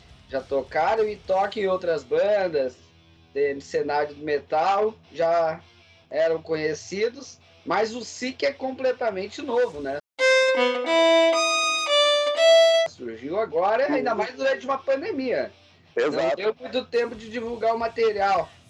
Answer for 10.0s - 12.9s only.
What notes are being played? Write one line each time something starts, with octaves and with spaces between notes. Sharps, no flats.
C5
B3
E4
D#6
D5
E5